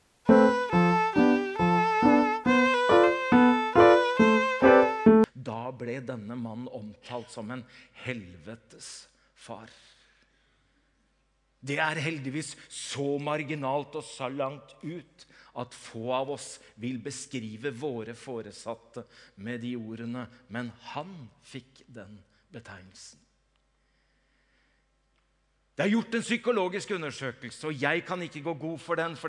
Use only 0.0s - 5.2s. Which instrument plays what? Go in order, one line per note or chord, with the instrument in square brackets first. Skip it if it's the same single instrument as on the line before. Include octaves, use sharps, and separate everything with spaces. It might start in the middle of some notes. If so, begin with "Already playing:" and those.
[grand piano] A3 C4 [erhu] B4
[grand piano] F3 [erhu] A4
[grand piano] B3 D4 [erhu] G4
[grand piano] F3 [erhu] A4
[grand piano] B3 D4
[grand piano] B3 [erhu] C5
[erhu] B4
[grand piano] F4 A4 D5
[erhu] C5
[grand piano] B3 [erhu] A4
[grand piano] F4 A4 D5 [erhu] B4
[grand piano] A3 [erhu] C5
[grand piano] C4 G4 B4 D5 [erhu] A4
[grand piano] A3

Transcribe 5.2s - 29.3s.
Da ble denne mannen omtalt som en helvetes far. Det er heldigvis så marginalt og så langt ut at få av oss vil beskrive våre foresatte med de ordene, men han fikk den betegnelsen. Det er gjort en psykologisk undersøkelse, og jeg kan ikke gå god for den, for